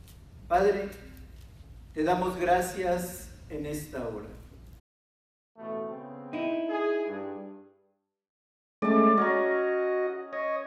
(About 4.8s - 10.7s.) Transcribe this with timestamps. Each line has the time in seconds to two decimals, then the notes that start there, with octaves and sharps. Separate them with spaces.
5.57 A1 B2 A3
5.88 C#3 B3 C4
6.33 D#4 E4
6.69 G#4
7.07 G2
8.82 G#3 A3 C#4 D5 A5
9.18 C#4 F#4 D#5 A#5
10.33 C#5 D#5